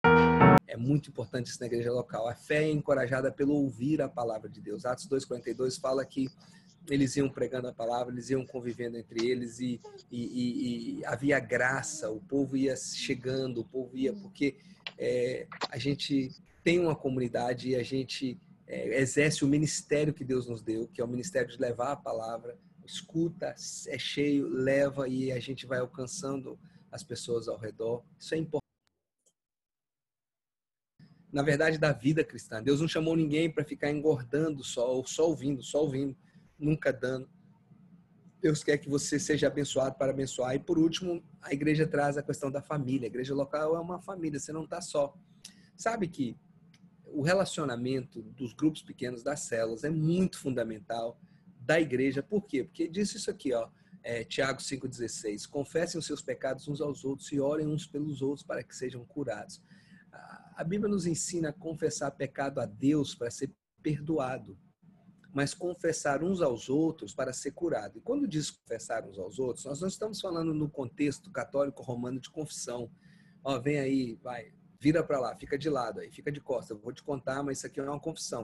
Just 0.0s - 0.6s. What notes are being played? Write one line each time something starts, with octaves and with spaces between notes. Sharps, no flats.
E2 A#4
C3 D#3 F#3 A3 A4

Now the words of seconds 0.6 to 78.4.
É muito importante isso na igreja local. A fé é encorajada pelo ouvir a palavra de Deus. Atos 2,42 fala que eles iam pregando a palavra, eles iam convivendo entre eles e, e, e, e havia graça, o povo ia chegando, o povo ia, porque é, a gente tem uma comunidade e a gente é, exerce o ministério que Deus nos deu, que é o ministério de levar a palavra, escuta, é cheio, leva e a gente vai alcançando as pessoas ao redor. Isso é importante. Na verdade, da vida cristã. Deus não chamou ninguém para ficar engordando só, ou só ouvindo, só ouvindo, nunca dando. Deus quer que você seja abençoado para abençoar. E por último, a igreja traz a questão da família. A igreja local é uma família, você não está só. Sabe que o relacionamento dos grupos pequenos, das células, é muito fundamental da igreja. Por quê? Porque diz isso aqui, ó, é, Tiago 5,16. Confessem os seus pecados uns aos outros e orem uns pelos outros para que sejam curados. A Bíblia nos ensina a confessar pecado a Deus para ser perdoado mas confessar uns aos outros para ser curado. E quando diz confessar uns aos outros, nós não estamos falando no contexto católico romano de confissão. Ó, vem aí, vai, vira para lá, fica de lado aí, fica de costas. Eu vou te contar, mas isso aqui é uma confissão.